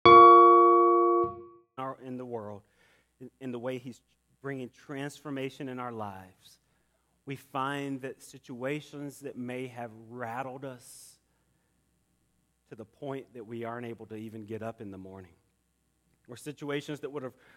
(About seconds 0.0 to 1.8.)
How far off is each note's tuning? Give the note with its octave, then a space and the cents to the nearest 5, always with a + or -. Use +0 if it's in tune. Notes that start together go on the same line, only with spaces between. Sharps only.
F4 +0 A#4 +0 C#6 +30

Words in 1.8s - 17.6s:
our, in the world, in, in the way He's bringing transformation in our lives, we find that situations that may have rattled us to the point that we aren't able to even get up in the morning, or situations that would have